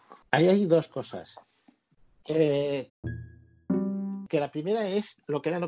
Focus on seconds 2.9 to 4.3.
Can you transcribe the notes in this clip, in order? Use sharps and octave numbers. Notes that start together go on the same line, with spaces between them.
E2 A#2 G#6
G3 C4 F#4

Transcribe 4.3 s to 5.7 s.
que la primera es lo que era lo